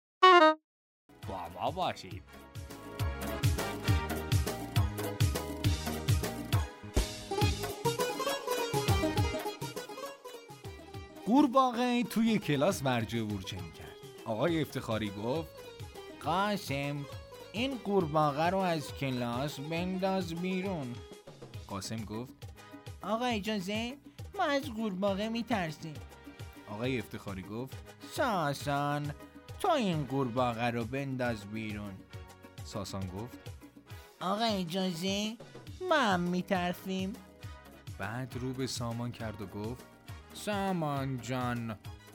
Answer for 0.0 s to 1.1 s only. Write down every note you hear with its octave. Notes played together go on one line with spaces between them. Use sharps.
F#4
F4
D#4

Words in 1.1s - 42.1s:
با ما باشید. قورباغه توی کلاس ورجه ورچه می‌کرد. آقای افتخاری گفت قاسم این قورباغه رو از کلاس بنداز بیرون. قاسم گفت آقا اجازه ما از قورباغه میترسیم. آقای افتخاری گفت ساسان تو این قورباغه رو بنداز بیرون. ساسان گفت آقا اجازه ما هم میترسیم. بعد رو به سامان کرد و گفت سامان جان